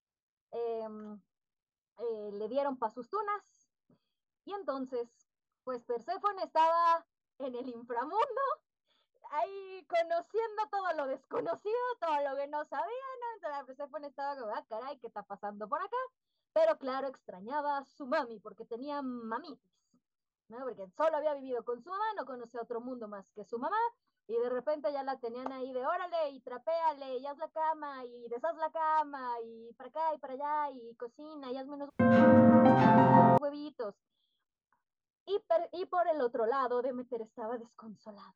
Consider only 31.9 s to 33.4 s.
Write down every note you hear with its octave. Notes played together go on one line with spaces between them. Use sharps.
A#2 C5
A3 C4 D#4
A#2
A3 C4 D#4
C3 G5
F3 A3 A5
C3 A#5
F3 A3 A#5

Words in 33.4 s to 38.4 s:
huevitos. Y, y por el otro lado, Demeter estaba desconsolada.